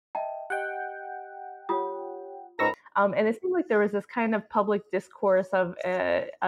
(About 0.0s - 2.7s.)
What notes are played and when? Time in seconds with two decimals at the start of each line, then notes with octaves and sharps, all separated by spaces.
0.15 D#5 E5 G5 A5
0.50 G4 D#5 F#5 G5
1.69 F4 G4 C#5 D#6
2.59 C#2 G#2 A#4 A#5 B5 C#6 E6 A#6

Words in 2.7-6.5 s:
Um, and it seemed like there was this kind of public discourse of uh,